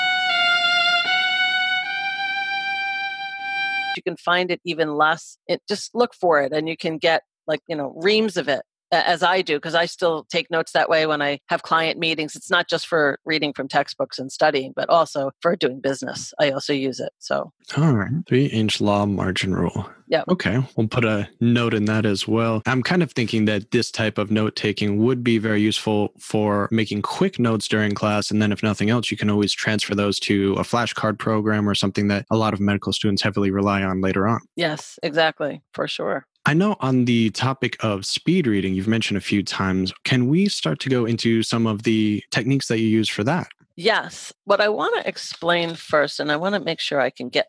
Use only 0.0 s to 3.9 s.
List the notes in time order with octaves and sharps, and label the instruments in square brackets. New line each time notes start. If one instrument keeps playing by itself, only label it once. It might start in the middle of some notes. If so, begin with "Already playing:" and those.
Already playing: [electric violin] F#5
F5
F#5
G5
G5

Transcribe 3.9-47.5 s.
you can find it even less. It, just look for it and you can get like, you know, reams of it as I do, because I still take notes that way when I have client meetings. It's not just for reading from textbooks and studying, but also for doing business. I also use it. So, all right, three inch law margin rule. Yeah. Okay. We'll put a note in that as well. I'm kind of thinking that this type of note taking would be very useful for making quick notes during class. And then, if nothing else, you can always transfer those to a flashcard program or something that a lot of medical students heavily rely on later on. Yes, exactly. For sure. I know on the topic of speed reading, you've mentioned a few times. Can we start to go into some of the techniques that you use for that? Yes. What I want to explain first, and I want to make sure I can get